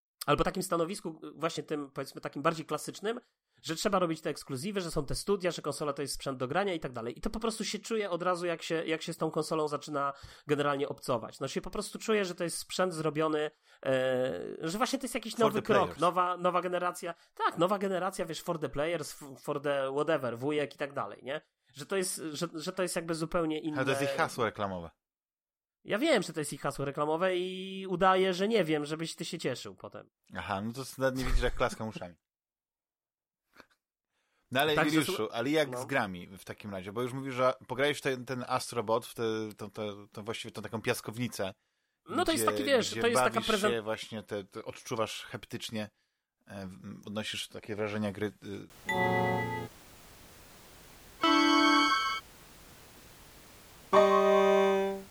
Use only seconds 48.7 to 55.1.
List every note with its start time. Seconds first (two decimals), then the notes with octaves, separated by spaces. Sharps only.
48.89 F2 A#2 F#3 G#4 A5 B6
51.23 D4 E4 C#6 E6 G6
53.93 G3 D#5 C6 C#6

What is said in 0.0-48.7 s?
albo takim stanowisku, właśnie tym, powiedzmy, takim bardziej klasycznym, że trzeba robić te ekskluzywy, że są te studia, że konsola to jest sprzęt do grania i tak dalej. I to po prostu się czuje od razu, jak się, jak się z tą konsolą zaczyna generalnie obcować. No się po prostu czuje, że to jest sprzęt zrobiony, e, że właśnie to jest jakiś nowy krok, nowa, nowa generacja. Tak, nowa generacja, wiesz, for the players, for the whatever, wujek i tak dalej, nie? Że to jest, że, że to jest jakby zupełnie inne. Ale to jest ich hasło reklamowe. Ja wiem, że to jest ich hasło reklamowe i udaję, że nie wiem, żebyś ty się cieszył potem. Aha, no to nawet nie widzisz, jak klaskam uszami. No ale tak, Juliuszu, ale jak no. z grami w takim razie? Bo już mówisz, że pograłeś ten, ten Astrobot, w te, to, to, to właściwie tą taką piaskownicę. No to gdzie, jest taki, wiesz, to jest taka prezentacja. właśnie, te, te odczuwasz heptycznie, e, odnosisz takie wrażenia gry e,